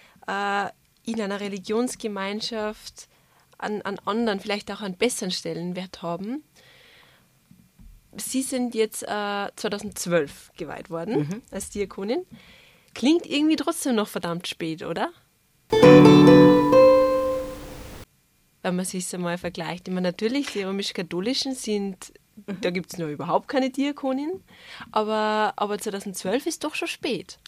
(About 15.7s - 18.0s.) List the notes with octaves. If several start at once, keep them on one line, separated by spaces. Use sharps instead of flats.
A4
E2 D3 F#3 B4
A4
B4
C5